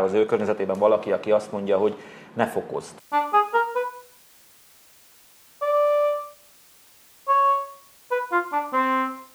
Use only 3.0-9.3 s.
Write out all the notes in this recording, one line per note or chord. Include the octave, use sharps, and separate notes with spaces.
D4
G#4
A#4
B4
D5
C#5
B4
F4
D4
C4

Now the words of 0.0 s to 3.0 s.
az ő környezetében valaki, aki azt mondja, hogy ne fokozd.